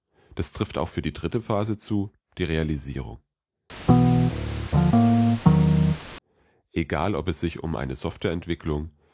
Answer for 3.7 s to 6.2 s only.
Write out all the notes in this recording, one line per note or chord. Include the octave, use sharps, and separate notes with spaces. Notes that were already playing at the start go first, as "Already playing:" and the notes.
B1 B2 E3 B3
D1
D#2 D3 D#3 F3
A2 A#3
E2 D#3 F#3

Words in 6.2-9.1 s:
Egal ob es sich um eine Softwareentwicklung,